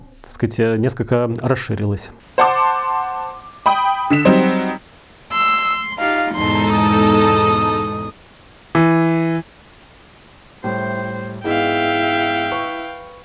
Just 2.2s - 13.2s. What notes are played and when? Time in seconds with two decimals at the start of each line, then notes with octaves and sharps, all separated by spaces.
2.38 C5 F#5 A5 C6 D6
3.66 G5 B5 D#6
4.10 D3 B6 E7
4.25 F#3 G3 C4 D#4
5.32 C6 E6
5.99 D#4 F4 G4 F5
6.35 E2 G#2 B2 G#3 D#4 A4 C6
6.74 D#6
8.75 E3
10.64 A2 G3 C5
11.44 G#2 G#3 B3 E4 E5 F5 G5
12.51 B4 C#6